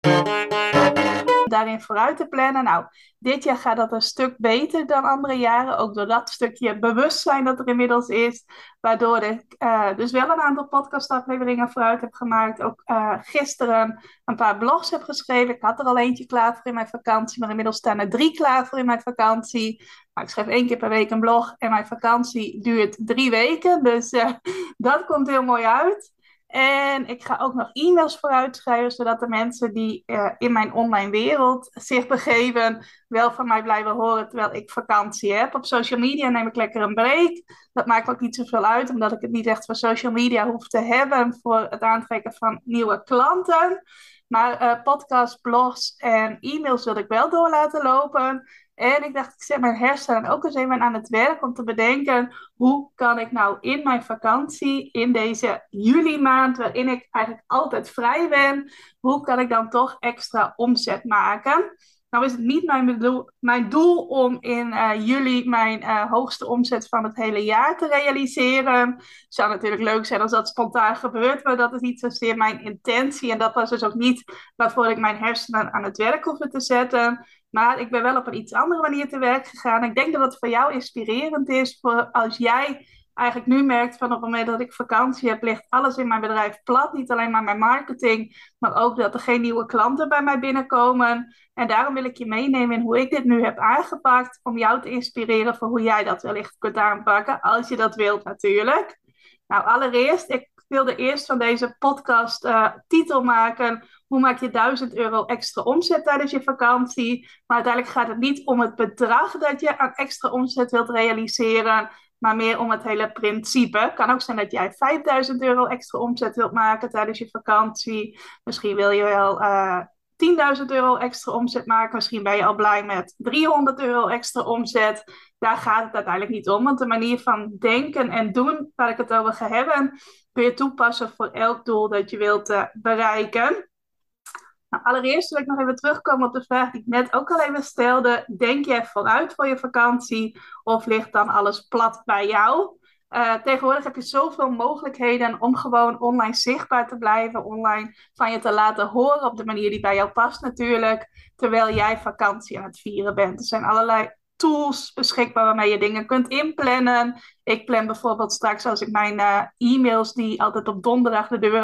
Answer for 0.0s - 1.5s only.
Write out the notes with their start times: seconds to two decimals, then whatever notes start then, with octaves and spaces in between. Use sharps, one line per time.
0.04 D3 F3
0.26 G#3
0.51 G#3
0.73 F#2 C#3
0.96 G2
1.28 B4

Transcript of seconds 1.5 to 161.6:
daarin vooruit te plannen. Nou, dit jaar gaat dat een stuk beter dan andere jaren. Ook door dat stukje bewustzijn dat er inmiddels is. Waardoor ik uh, dus wel een aantal podcastafleveringen vooruit heb gemaakt. Ook uh, gisteren een paar blogs heb geschreven. Ik had er al eentje klaar voor in mijn vakantie. Maar inmiddels staan er drie klaar voor in mijn vakantie. Maar ik schrijf één keer per week een blog. En mijn vakantie duurt drie weken. Dus uh, dat komt heel mooi uit. En ik ga ook nog e-mails vooruit schrijven, zodat de mensen die uh, in mijn online wereld zich begeven, wel van mij blijven horen terwijl ik vakantie heb. Op social media neem ik lekker een break. Dat maakt ook niet zoveel uit, omdat ik het niet echt voor social media hoef te hebben voor het aantrekken van nieuwe klanten. Maar uh, podcasts, blogs en e-mails wil ik wel door laten lopen. En ik dacht, ik zet mijn hersenen ook eens even aan het werk om te bedenken, hoe kan ik nou in mijn vakantie, in deze juli maand, waarin ik eigenlijk altijd vrij ben, hoe kan ik dan toch extra omzet maken? Nou is het niet mijn, mijn doel om in uh, juli mijn uh, hoogste omzet van het hele jaar te realiseren. Het zou natuurlijk leuk zijn als dat spontaan gebeurt, maar dat is niet zozeer mijn intentie. En dat was dus ook niet waarvoor ik mijn hersenen aan het werk hoefde te zetten. Maar ik ben wel op een iets andere manier te werk gegaan. Ik denk dat het voor jou inspirerend is voor als jij eigenlijk nu merkt van op het moment dat ik vakantie heb, ligt alles in mijn bedrijf plat. Niet alleen maar mijn marketing, maar ook dat er geen nieuwe klanten bij mij binnenkomen. En daarom wil ik je meenemen in hoe ik dit nu heb aangepakt. Om jou te inspireren voor hoe jij dat wellicht kunt aanpakken. Als je dat wilt natuurlijk. Nou, allereerst, ik wilde eerst van deze podcast uh, titel maken. Hoe maak je 1000 euro extra omzet tijdens je vakantie? Maar uiteindelijk gaat het niet om het bedrag dat je aan extra omzet wilt realiseren maar meer om het hele principe. Het kan ook zijn dat jij 5000 euro extra omzet wilt maken tijdens je vakantie. Misschien wil je wel uh, eh, 10.000 euro extra omzet maken. Misschien ben je al blij met 300 euro extra omzet. Daar gaat het uiteindelijk niet om. Want de manier van denken en doen waar ik het over ga hebben, kun je toepassen voor elk doel dat je wilt uh, bereiken. Allereerst wil ik nog even terugkomen op de vraag die ik net ook al even stelde. Denk jij vooruit voor je vakantie of ligt dan alles plat bij jou? Uh, tegenwoordig heb je zoveel mogelijkheden om gewoon online zichtbaar te blijven, online van je te laten horen op de manier die bij jou past natuurlijk, terwijl jij vakantie aan het vieren bent. Er zijn allerlei tools beschikbaar waarmee je dingen kunt inplannen. Ik plan bijvoorbeeld straks als ik mijn uh, e-mails die altijd op donderdag de deur